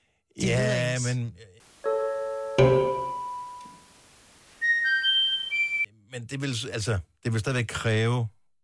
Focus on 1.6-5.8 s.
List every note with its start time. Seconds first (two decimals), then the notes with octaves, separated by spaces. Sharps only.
1.84 A4 C#5
2.59 C3 B5
4.62 A#6
4.84 G6
5.03 G7
5.51 D7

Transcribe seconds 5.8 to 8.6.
men det vil, altså, det vil stadigvæk kræve,